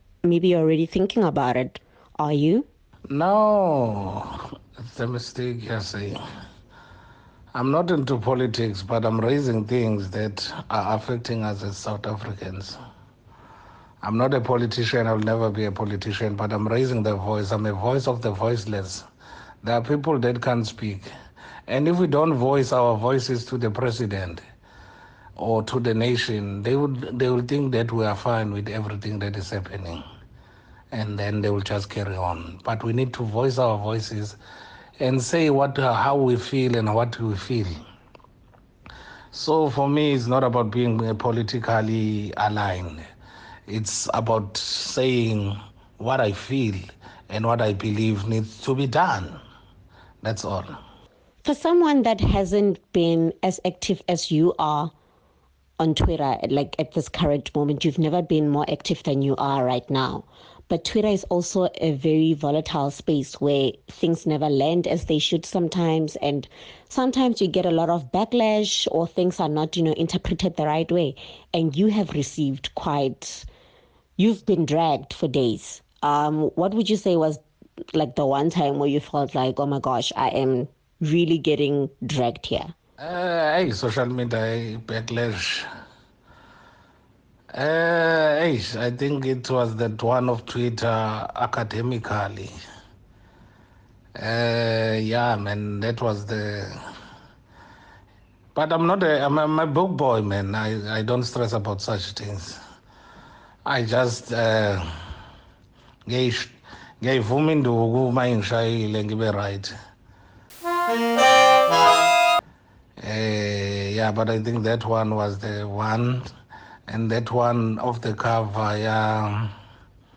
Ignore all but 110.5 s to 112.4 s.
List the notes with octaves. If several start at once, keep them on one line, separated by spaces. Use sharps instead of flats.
F4
A#3
C4 D5 G5
E3 G#4 F5
E4 F5 D#6